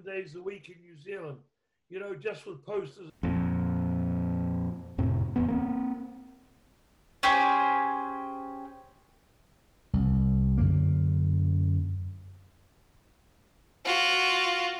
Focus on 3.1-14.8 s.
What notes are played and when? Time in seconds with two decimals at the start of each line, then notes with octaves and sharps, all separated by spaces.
3.23 F2 A#2
4.98 F2 A2 C3
5.36 D1 E2 B3
5.48 A#3 C4
7.23 C#4 G4 G#4 C5
9.93 C2
10.58 F#2 D3 A#3
13.85 F4 F#4